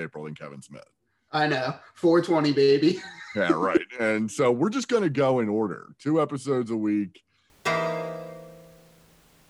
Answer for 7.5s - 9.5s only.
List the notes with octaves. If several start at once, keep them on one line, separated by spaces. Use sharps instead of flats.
E3 A#3 D#4 E4 C5 D5